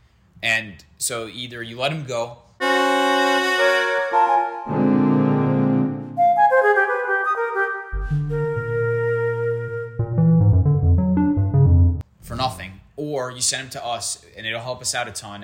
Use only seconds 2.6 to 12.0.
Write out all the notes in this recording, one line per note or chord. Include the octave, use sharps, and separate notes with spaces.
C#4 F#4 C5
A#4 C#5 D6
F4 A#4 A5
G#5
A#2 D3 G#3 C4
F5
G#5
C5
G#4
G4
B4
G4
D#6
A#4
G4
G1
D3
A#4
A#2
A#2
E3
G#2
F#2
D3
F2
F#3
D4
G2
C#3
F2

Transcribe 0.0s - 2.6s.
And so either you let him go